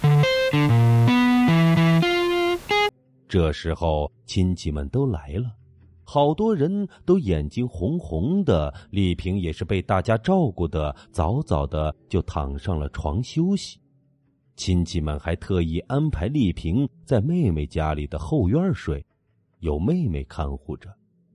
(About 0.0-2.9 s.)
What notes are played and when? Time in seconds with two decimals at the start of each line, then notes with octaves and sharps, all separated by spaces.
0.04 D3
0.23 C5
0.53 D3
0.69 A#2
1.08 B3
1.48 E3
1.77 E3
2.02 F4
2.71 G#4